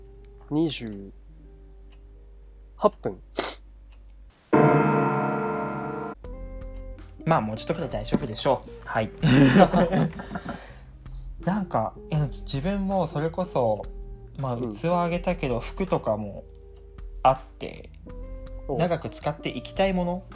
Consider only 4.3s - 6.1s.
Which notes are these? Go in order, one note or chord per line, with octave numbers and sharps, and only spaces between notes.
C#2 D3 D#3 A#3